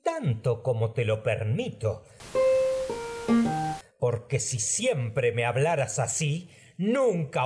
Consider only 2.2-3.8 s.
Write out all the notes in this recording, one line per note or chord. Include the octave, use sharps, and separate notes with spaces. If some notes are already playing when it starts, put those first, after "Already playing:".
C5
A#4
A#3
D#3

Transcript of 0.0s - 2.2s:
tanto como te lo permito,